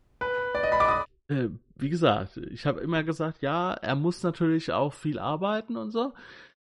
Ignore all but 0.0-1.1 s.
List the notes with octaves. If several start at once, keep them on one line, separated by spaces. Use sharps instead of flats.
B4
D5
D#5
B5
D6
D#6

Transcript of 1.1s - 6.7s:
äh, wie gesagt, ich habe immer gesagt, ja, er muss natürlich auch viel arbeiten und so.